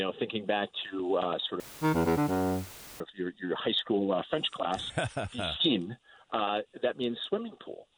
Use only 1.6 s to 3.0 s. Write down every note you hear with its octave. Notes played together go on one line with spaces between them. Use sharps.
D#3
E2
E2
D3
F#2